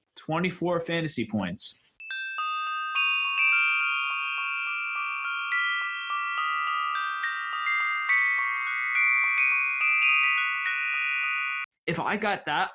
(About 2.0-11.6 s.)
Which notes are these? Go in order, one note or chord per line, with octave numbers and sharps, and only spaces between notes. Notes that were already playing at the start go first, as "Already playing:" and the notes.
Already playing: E7
G6
D#6
D#6
C#6 D#7 F7
C#6
D7 E7
F6
F6
C#6
C#6
D6
D6
F6
F6 B6
D6
D6
D#6
D#6
G6
G6 A#6
D#6
C7
D#6
C#6 B6 C#7
C#6
F#6
F#6 C7 D7
C#6
C#7 D#7
C#6
D#6 D7 E7
D#7 F7
D#6
B6
F#6
F#6 A#6
D#6
D#6